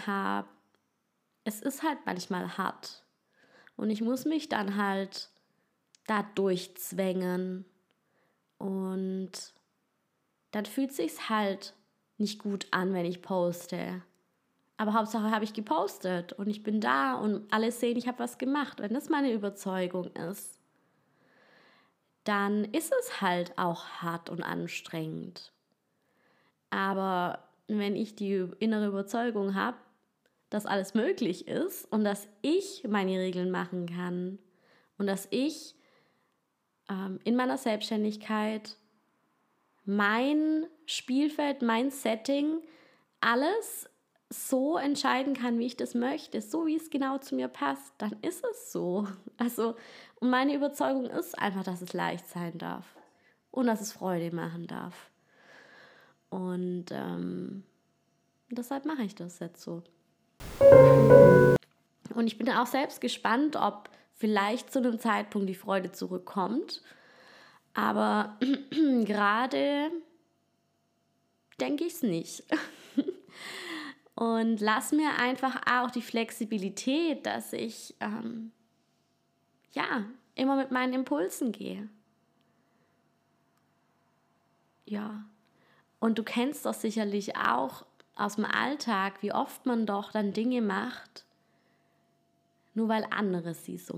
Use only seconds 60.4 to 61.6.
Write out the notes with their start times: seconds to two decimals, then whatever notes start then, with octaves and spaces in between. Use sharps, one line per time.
60.61 C#5
60.72 C#3 A#4 C5
60.98 A3
61.10 B4 C#5
61.22 F#3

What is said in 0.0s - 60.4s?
habe, es ist halt manchmal hart. Und ich muss mich dann halt da durchzwängen. Und dann fühlt sich's halt nicht gut an, wenn ich poste. Aber Hauptsache habe ich gepostet und ich bin da und alle sehen, ich habe was gemacht. Wenn das meine Überzeugung ist, dann ist es halt auch hart und anstrengend. Aber wenn ich die innere Überzeugung habe, dass alles möglich ist und dass ich meine Regeln machen kann und dass ich ähm, in meiner Selbstständigkeit mein Spielfeld, mein Setting, alles so entscheiden kann, wie ich das möchte, so wie es genau zu mir passt, dann ist es so. Also, und meine Überzeugung ist einfach, dass es leicht sein darf und dass es Freude machen darf. Und ähm, deshalb mache ich das jetzt so.